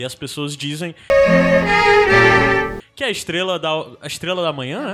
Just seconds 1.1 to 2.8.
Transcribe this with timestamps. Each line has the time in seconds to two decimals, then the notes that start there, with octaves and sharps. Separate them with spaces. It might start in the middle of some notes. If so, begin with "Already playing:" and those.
Already playing: C#5 D#5
1.24 F3 A3 C4
1.67 G#4 A#4
2.09 A#2 G3 A#3 C#4 G4 A4